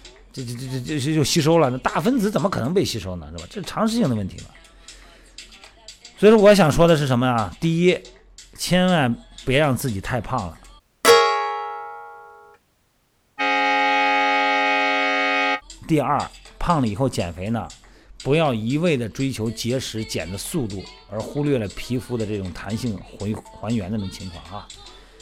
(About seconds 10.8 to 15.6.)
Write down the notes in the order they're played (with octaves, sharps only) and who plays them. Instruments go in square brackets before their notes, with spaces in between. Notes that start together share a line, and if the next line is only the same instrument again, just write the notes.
[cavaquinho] G#4 A#4 C#5 E5
[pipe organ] C#4 G#4 C5 D#5 F#5 G#5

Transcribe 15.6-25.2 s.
第二，胖了以后减肥呢。不要一味的追求节食减的速度，而忽略了皮肤的这种弹性回还原的这种情况啊！